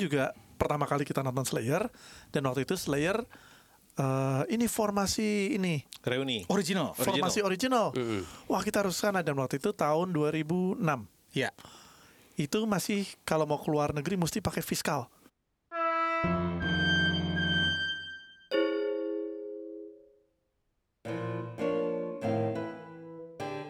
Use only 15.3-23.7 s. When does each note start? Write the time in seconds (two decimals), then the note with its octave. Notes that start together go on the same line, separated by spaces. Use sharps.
15.74 E4
16.24 F2 F3
16.62 F2 D#3 G6
17.38 G6
18.51 E4 G#4 C5 C#5
21.05 A#2 E3 F3
21.58 F3 A#3 D4 C#5
22.21 F2 A2 D#3 C4 F5
22.55 E3 B4
23.40 D3 G4 G#4